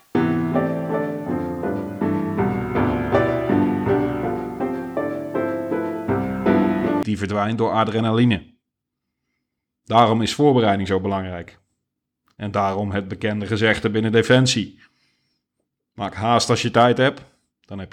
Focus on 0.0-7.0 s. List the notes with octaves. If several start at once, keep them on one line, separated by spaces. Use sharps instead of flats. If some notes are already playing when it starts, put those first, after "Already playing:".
C3 E3 B3
E3 A3 C4 G4 D5
D3 A3 D4 A4 D5
F2 D3 F3 C4
A2 G3 D4 F4 B4
G2 E3 A3
C2 B2 G3
D2 C3 F3 B3 D4
B2 B3 E4 G4 D5
G2 D3 F3 B3
C2 B2 G3 D4 G4
F3 B3 F4 A4
F3 C4 G4 C5
D3 A3 E4 A4 D5
F3 C4 E4 A4 C5
F3 A3 E4 B4
C2 C3 G3 C4
G2 F3 B3 E4 B4
F3 A3 D4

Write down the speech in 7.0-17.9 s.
die verdwijnt door adrenaline. Daarom is voorbereiding zo belangrijk. En daarom het bekende gezegde binnen Defensie. Maak haast als je tijd hebt, dan heb